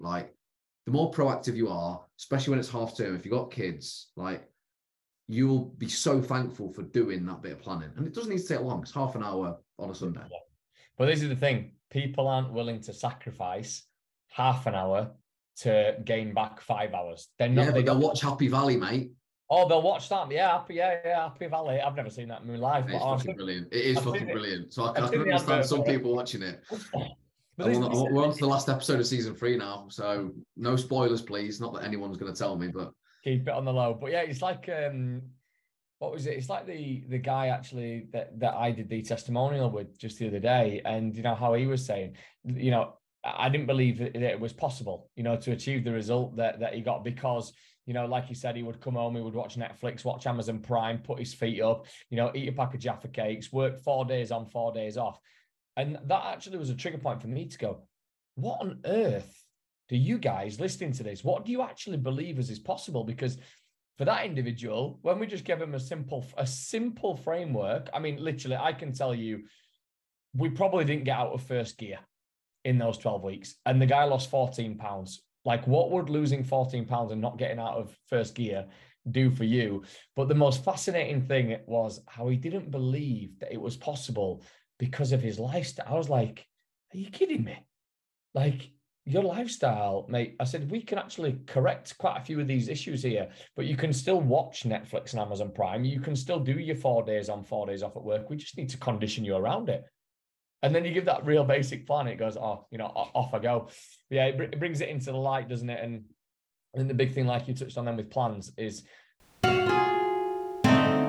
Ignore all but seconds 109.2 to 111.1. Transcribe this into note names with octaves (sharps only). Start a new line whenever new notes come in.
F#4 F5
F4 G#4
D3 A3 C4 D#4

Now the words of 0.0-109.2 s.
Like the more proactive you are, especially when it's half term, if you've got kids, like you'll be so thankful for doing that bit of planning. And it doesn't need to take long. It's half an hour on a Sunday. But this is the thing: people aren't willing to sacrifice half an hour to gain back five hours. They're not. Yeah, they they'll watch Happy Valley, mate. Oh, they'll watch that. Yeah, happy. Yeah, yeah, Happy Valley. I've never seen that in my life. It's fucking brilliant. It is I've fucking it. brilliant. So I, I can understand some people watching it. but this- we're, on- we're on to the last episode of season three now. So no spoilers, please. Not that anyone's going to tell me, but keep it on the low. But yeah, it's like um, what was it? It's like the the guy actually that that I did the testimonial with just the other day, and you know how he was saying, you know, I didn't believe that it was possible, you know, to achieve the result that that he got because. You know, like he said, he would come home, he would watch Netflix, watch Amazon Prime, put his feet up, you know, eat a pack of Jaffa cakes, work four days on, four days off. And that actually was a trigger point for me to go, what on earth do you guys listening to this, what do you actually believe is is possible? Because for that individual, when we just give him a simple, a simple framework, I mean, literally, I can tell you, we probably didn't get out of first gear in those 12 weeks. And the guy lost 14 pounds. Like, what would losing 14 pounds and not getting out of first gear do for you? But the most fascinating thing was how he didn't believe that it was possible because of his lifestyle. I was like, are you kidding me? Like, your lifestyle, mate. I said, we can actually correct quite a few of these issues here, but you can still watch Netflix and Amazon Prime. You can still do your four days on, four days off at work. We just need to condition you around it. And then you give that real basic plan, it goes, oh, you know, off I go. Yeah, it, brings it into the light, doesn't it? And then the big thing, like you touched on them with plans, is